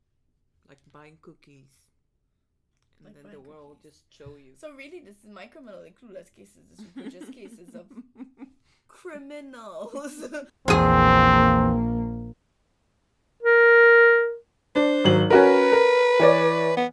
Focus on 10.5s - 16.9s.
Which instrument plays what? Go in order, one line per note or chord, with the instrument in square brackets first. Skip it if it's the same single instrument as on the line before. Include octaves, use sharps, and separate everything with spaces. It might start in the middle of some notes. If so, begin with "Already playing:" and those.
[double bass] A#1 A#3 [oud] E2 G#4 [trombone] C4
[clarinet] A#4
[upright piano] D4 [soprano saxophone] C5
[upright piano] G#1 F#3 F#7
[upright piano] C#4 F#4 A#4 [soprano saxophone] B4
[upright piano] A#4
E3 C#5 D5
[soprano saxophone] B3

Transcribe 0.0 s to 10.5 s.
like buying cookies, and then the world just show you. So really, this is my criminally clueless cases. This were just cases of criminals